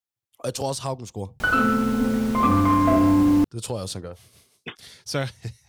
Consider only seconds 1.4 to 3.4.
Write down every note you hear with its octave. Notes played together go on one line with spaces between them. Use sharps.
F#6
B2 A3 C4 E6
B2 A3 C4
C6
G2 F#3 C4 D6
C6
G2 F#3 C4 E5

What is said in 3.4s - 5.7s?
Det tror jeg også, han gør. Så